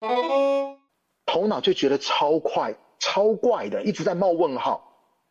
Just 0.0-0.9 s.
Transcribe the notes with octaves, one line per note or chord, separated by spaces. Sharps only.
A3
B3
B4
E4
C#4